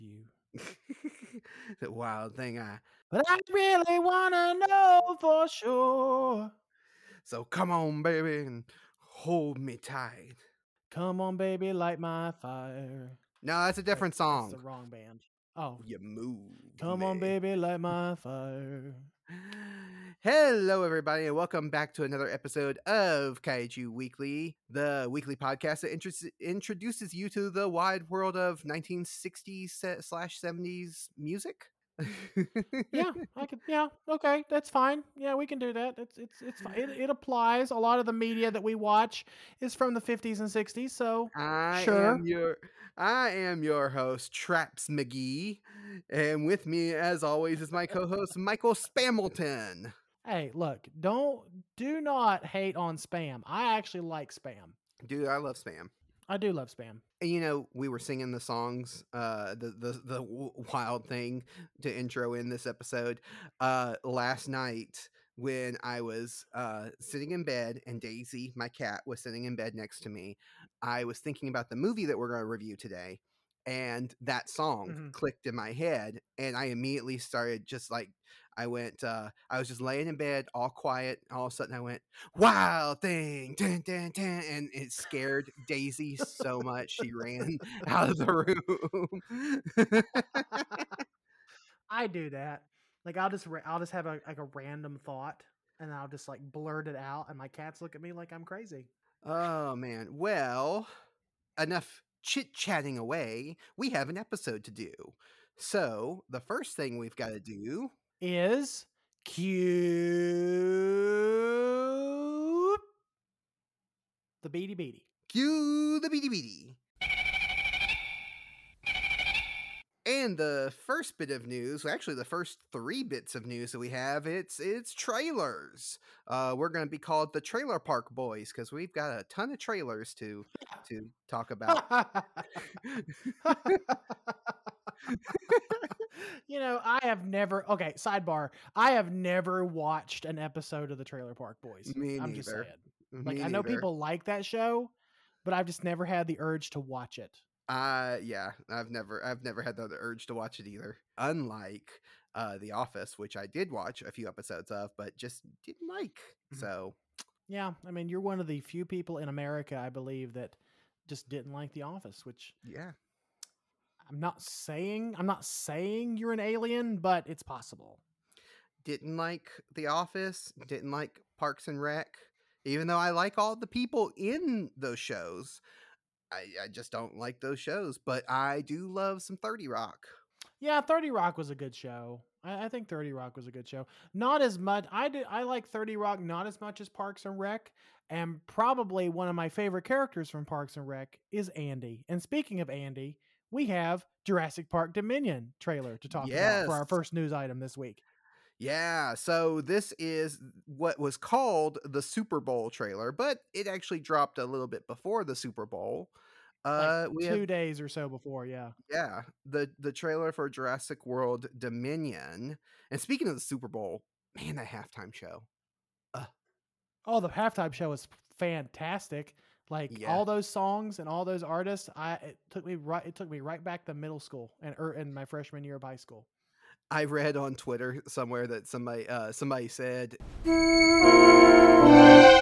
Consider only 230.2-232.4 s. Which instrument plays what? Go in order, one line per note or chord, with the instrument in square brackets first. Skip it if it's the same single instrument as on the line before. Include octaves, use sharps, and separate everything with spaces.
[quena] E4 [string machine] C#7
[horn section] C3 A#3 F4
[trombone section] B2 D4 [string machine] C5 F#5 G5